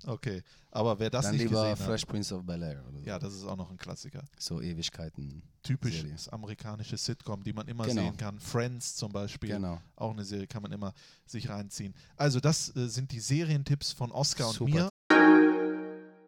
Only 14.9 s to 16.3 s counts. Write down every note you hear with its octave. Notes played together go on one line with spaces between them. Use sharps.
F#3 D#4 A#4 G5 G#5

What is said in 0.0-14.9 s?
Okay, aber wer das Dann nicht lieber gesehen Fresh hat, Prince of Bel Air oder so. ja, das ist auch noch ein Klassiker. So Ewigkeiten. Typisches Serie. amerikanisches Sitcom, die man immer Genau. sehen kann. Friends zum Beispiel, Genau. auch eine Serie, kann man immer sich reinziehen. Also das äh, sind die Serientipps von Oscar und Super mir.